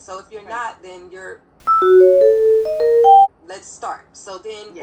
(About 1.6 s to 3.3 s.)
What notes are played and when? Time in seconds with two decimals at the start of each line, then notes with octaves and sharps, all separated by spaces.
1.67 E6
1.82 F#4
2.00 C#5
2.21 A4
2.65 D#5
2.80 A#4
3.04 G5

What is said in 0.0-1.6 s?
So, if you're Right. not, then you're